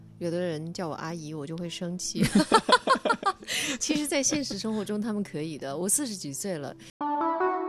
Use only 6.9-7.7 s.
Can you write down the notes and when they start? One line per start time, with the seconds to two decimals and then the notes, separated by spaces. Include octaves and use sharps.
7.01 D4
7.21 E4
7.40 F#4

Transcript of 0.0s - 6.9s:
有的人叫我阿姨，我就会生气。其实，在现实生活中，他们可以的。我四十几岁了，